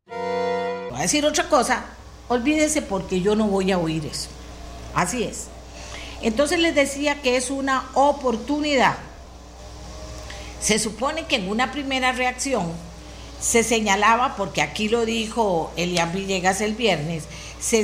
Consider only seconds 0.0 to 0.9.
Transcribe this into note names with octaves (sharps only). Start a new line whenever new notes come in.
F#2 A#4 B4 F5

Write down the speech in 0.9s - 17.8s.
va a decir otra cosa, olvídese porque yo no voy a oír eso. Así es. Entonces les decía que es una oportunidad. Se supone que en una primera reacción se señalaba, porque aquí lo dijo Elian Villegas el viernes, se